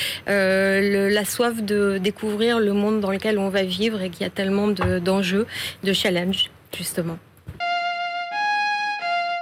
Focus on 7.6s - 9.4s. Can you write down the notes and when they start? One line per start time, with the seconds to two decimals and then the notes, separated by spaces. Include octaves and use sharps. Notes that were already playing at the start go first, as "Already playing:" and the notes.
Already playing: F5
8.33 G#5
9.01 F5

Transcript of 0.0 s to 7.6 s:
la soif de découvrir le monde dans lequel on va vivre et qui a tellement d'enjeux, de, challenges, justement.